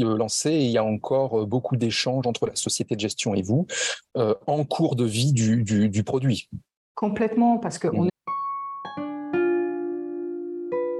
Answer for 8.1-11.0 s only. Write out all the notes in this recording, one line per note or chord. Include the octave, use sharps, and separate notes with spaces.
C#6
G#5
D4
F4
B4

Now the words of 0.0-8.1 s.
euh, lancé, il y a encore euh, beaucoup d'échanges entre la société de gestion et vous euh, en cours de vie du, du, produit. Complètement, parce qu'on mmh.